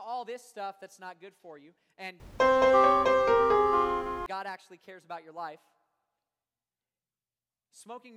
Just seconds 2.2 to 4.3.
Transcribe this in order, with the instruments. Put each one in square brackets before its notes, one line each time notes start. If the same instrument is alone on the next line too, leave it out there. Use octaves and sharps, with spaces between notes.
[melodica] C4 [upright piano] C5
[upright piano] C5
[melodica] G4
[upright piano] C#5
[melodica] G4 [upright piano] C5
[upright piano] A#4
[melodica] C4
[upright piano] G#4
[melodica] F4
F4